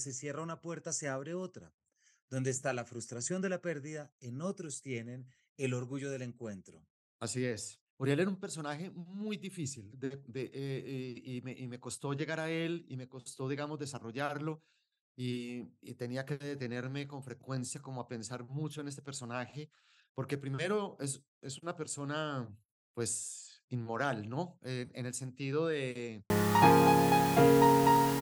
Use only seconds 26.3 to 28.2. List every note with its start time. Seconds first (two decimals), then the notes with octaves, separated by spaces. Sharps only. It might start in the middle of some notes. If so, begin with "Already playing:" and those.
Already playing: G#2 F3 G#3 D#5
26.55 A#5
26.62 C#3 F3 A#3 G#5
26.87 G#5
27.12 G#5
27.37 C#3 A#3 F5
27.62 A#5
27.87 A#5